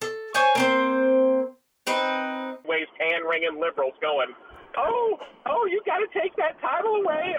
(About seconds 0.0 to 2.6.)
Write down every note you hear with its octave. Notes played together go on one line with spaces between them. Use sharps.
A4
C5 C#5 G#5
A#3 C4 C5
C4 D#4 B4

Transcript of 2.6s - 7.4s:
waist, hand wringing liberals going, "Oh, oh, you got to take that title away.